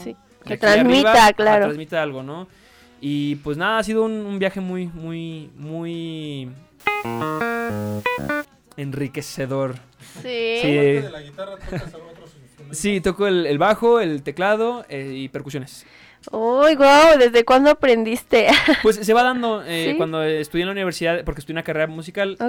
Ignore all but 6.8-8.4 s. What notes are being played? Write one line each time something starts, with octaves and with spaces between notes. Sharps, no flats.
G#4
A#2
D#3
A#3
G#2
B4
C#2
D4